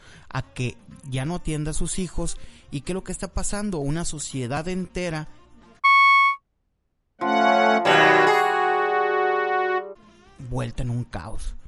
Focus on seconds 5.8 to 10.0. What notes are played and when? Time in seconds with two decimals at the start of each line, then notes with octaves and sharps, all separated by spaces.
5.85 C#6
7.21 F3 A3 C#4 F#5
7.85 D#2 B2 F#3 G3 F#4 A5
8.27 G#4